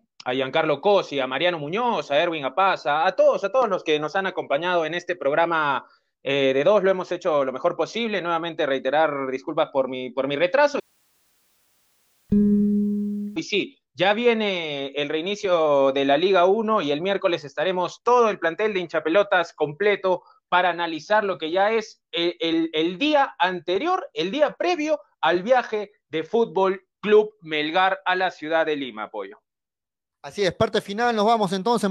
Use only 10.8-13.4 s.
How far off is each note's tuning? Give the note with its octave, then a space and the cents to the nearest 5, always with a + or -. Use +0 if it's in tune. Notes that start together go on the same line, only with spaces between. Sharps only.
G#3 -15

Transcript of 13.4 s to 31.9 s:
Y sí, ya viene el reinicio de la Liga 1 y el miércoles estaremos todo el plantel de hinchapelotas completo para analizar lo que ya es el, el día anterior, el día previo al viaje de Fútbol Club Melgar a la ciudad de Lima, apoyo. Así es, parte final, nos vamos entonces.